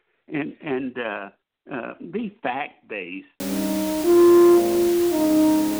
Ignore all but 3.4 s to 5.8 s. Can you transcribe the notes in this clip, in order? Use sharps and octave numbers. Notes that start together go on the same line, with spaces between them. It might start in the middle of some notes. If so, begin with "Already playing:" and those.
Already playing: G2 G3 C#4
D#4
A#2 G#3 C4 F4
F4
F2 C#3 G#3 D#4